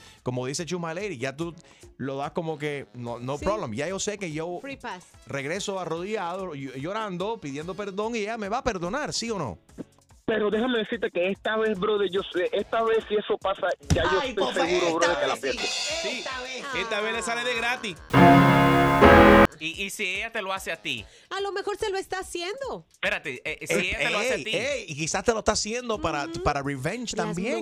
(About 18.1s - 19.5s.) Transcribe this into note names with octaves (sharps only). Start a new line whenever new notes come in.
C#2 C#3 F3
E1 E2 E3 G#3 C#4